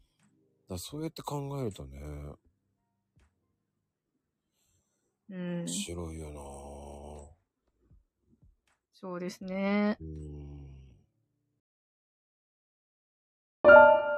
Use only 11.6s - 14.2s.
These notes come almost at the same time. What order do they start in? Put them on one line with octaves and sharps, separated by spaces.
D5 F6 D#5 A5